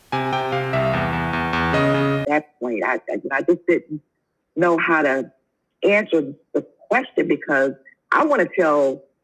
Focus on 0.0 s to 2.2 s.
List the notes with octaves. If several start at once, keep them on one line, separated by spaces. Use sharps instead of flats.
C3 G#5
C3 G5
C3 F5
C2 E5
E2
E2
E2
E2
C#3 D#5
C#3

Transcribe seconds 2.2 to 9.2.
that point, I, I, I just didn't know how to answer the question because I want to tell